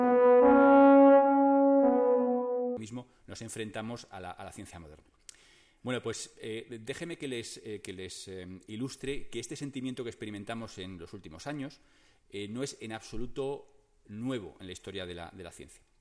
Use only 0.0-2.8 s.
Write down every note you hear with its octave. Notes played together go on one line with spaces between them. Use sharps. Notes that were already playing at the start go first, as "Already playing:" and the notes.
Already playing: B3
C#4
C#4
B3
B3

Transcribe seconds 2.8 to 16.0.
mismo nos enfrentamos a la, ciencia moderna. Bueno, pues eh, déjeme que les, que les em, ilustre que este sentimiento que experimentamos en los últimos años, eh, no es en absoluto nuevo en la historia de la, ciencia.